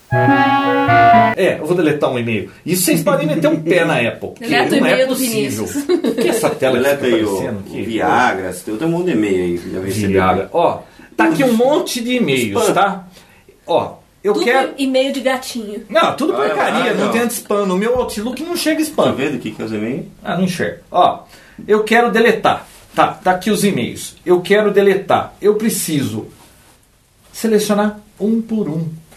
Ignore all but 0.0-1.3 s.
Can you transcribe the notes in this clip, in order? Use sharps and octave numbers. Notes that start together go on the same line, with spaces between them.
B2 E5 G#5
C4 C#4
B4
A#2 D4 F5
A3 B5